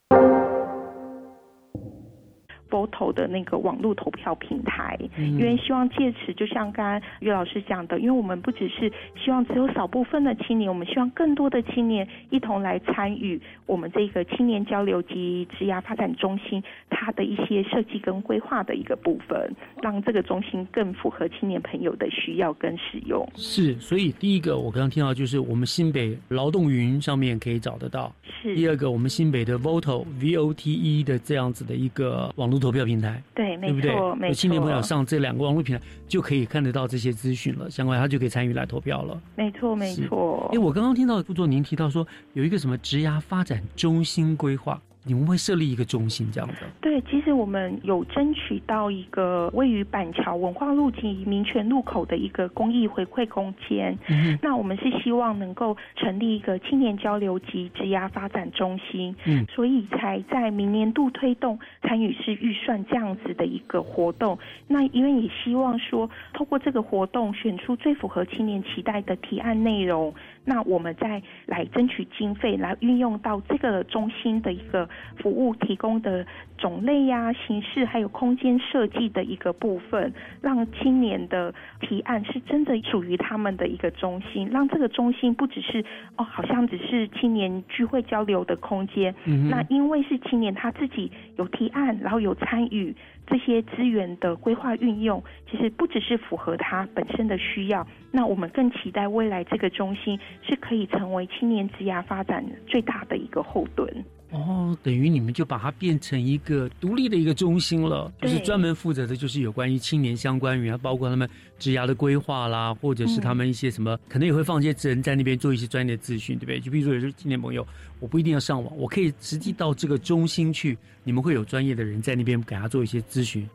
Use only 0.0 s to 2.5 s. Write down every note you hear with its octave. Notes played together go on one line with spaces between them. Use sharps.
C4 G4 A#4 D5 F5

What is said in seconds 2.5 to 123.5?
vote 的那个网络投票平台，因为希望借此，就像刚刚岳老师讲的，因为我们不只是 希望只有少部分的青年，我们希望更多的青年一同来参与我们这个青年交流及职涯发展中心它的一些设计跟规划的一个部分，让这个中心更符合青年朋友的需要跟使用。是，所以第一个我刚刚听到就是我们。新北劳动云上面可以找得到。是第二个，我们新北的 Voto V O T E 的这样子的一个网络投票平台。对，对不对？没错。青年朋友上这两个网络平台就可以看得到这些资讯了，相关他就可以参与来投票了。没错，没错。哎，我刚刚听到副座您提到说有一个什么职涯发展中心规划。你们会设立一个中心这样的？对，其实我们有争取到一个位于板桥文化路及民权路口的一个公益回馈空间。嗯，那我们是希望能够成立一个青年交流及职涯发展中心。嗯，所以才在明年度推动参与式预算这样子的一个活动。那因为也希望说，透过这个活动选出最符合青年期待的提案内容。那我们再来争取经费，来运用到这个中心的一个服务提供的种类呀、形式，还有空间设计的一个部分，让青年的提案是真的属于他们的一个中心，让这个中心不只是哦，好像只是青年聚会交流的空间。那因为是青年他自己有提案，然后有参与。这些资源的规划运用，其实不只是符合他本身的需要，那我们更期待未来这个中心是可以成为青年职涯发展最大的一个后盾。哦，等于你们就把它变成一个独立的一个中心了，就是专门负责的，就是有关于青年相关于，包括他们职涯的规划啦，或者是他们一些什么，可能也会放一些人在那边做一些专业的资讯，对不对？就比如说有些青年朋友，我不一定要上网，我可以实际到这个中心去，你们会有专业的人在那边给他做一些咨询。